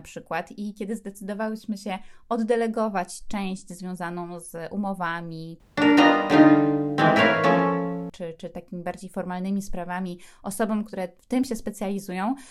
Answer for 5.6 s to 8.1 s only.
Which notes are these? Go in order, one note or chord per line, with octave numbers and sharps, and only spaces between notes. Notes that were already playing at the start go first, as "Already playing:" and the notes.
D4 A#4
G3 B3 F4 D#5 A#5
D3 G3 D#4 F4
E3 G#3 C4
E4 A#4 B4 C#5 F5
F3 C#4 A4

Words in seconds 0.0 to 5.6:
przykład i kiedy zdecydowałyśmy się oddelegować część związaną z umowami